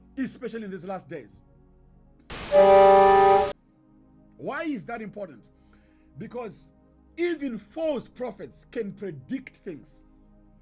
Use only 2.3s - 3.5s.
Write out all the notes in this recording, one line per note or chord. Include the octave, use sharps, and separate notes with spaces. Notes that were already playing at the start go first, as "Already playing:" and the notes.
G3 G#4 D5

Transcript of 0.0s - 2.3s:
especially in these last days.